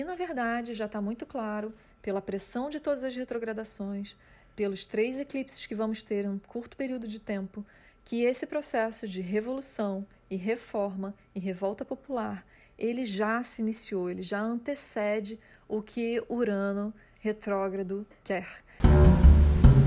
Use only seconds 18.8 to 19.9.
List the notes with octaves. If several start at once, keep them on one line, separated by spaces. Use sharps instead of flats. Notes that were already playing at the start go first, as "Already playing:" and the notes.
D2
F3
D2
C#3 G3